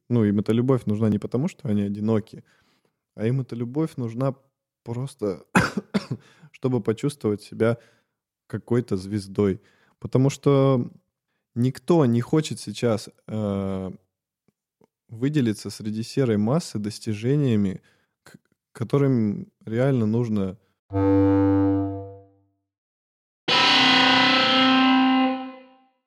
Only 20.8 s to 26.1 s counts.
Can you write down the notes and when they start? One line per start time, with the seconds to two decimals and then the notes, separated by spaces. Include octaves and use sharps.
20.93 G2
23.49 C4 B4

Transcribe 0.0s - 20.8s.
Ну, им эта любовь нужна не потому, что они одиноки, а им эта любовь нужна просто чтобы почувствовать себя какой-то звездой. Потому что никто не хочет сейчас э, выделиться среди серой массы достижениями, которым реально нужно